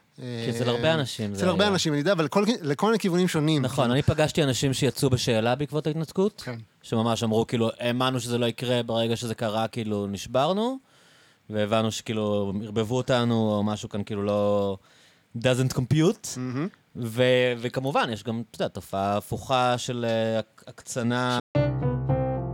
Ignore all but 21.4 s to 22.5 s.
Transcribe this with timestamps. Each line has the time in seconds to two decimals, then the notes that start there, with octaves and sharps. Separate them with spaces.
21.55 C2 D4
21.82 C2 B3
22.09 C2 C4
22.37 F3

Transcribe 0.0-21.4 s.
כי אצל הרבה אנשים זה אצל הרבה. אנשים, אני יודע, אבל כל- לכל מיני כיוונים שונים. נכון, אני פגשתי אנשים שיצאו בשאלה בעקבות ההתנתקות, כן. שממש אמרו, כאילו, האמנו שזה לא יקרה, ברגע שזה קרה, כאילו, נשברנו, והבנו שכאילו, ערבבו אותנו, או משהו כאן, כאילו, לא... doesn't compute. ו- וכמובן, יש גם, אתה יודע, תופעה הפוכה של אה, הק- הקצנה...